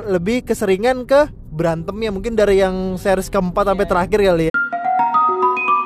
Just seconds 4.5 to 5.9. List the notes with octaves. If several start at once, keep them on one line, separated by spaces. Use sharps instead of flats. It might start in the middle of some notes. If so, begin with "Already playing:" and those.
F6
F5
F#5
A#5
D#6
F#4
B5
D#7
D6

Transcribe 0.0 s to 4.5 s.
lebih keseringan ke berantemnya. Mungkin dari yang series keempat sampai Iya. terakhir kali